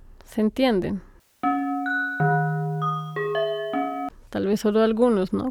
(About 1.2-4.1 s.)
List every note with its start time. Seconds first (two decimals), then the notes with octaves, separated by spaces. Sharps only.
1.43 C#4
1.86 F#6
2.20 D#3
2.82 D#6
3.16 G#4
3.35 E5
3.73 C#4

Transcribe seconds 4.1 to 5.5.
Tal vez solo algunos, ¿no?